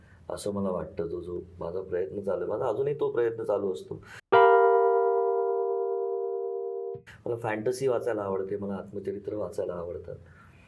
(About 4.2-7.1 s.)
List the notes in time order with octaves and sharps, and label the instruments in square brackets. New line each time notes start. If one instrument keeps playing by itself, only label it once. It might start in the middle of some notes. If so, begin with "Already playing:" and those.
[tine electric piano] G4 A#4 F5 B5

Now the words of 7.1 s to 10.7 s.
मला फॅन्टसी वाचायला आवडते मला आत्मचरित्र वाचायला आवडतं.